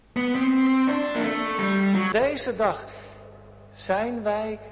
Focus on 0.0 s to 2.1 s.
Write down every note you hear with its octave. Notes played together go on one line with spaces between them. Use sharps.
B3
C4
D4
A#3
A3
G3
F#3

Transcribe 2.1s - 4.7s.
deze dag zijn wij